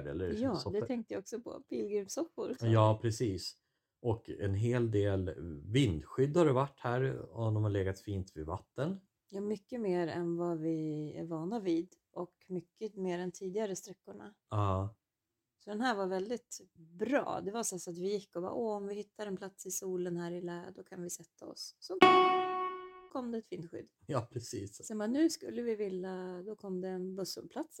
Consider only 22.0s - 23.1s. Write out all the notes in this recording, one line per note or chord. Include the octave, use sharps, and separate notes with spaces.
F#4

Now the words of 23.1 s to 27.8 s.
kom det ett vindskydd. ja precis. Sen bara, nu skulle vi vilja, då kom det en busshållplats